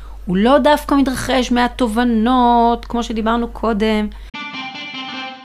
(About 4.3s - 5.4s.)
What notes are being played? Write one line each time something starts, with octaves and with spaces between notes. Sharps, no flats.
D4
C4
D4
C4
D4
C4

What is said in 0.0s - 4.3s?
הוא לא דווקא מתרחש מהתובנות, כמו שדיברנו קודם,